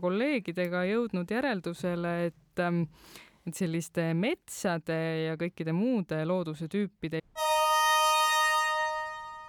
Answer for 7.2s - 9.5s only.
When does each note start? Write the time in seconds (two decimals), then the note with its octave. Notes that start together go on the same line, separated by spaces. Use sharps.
7.38 D#5 A#5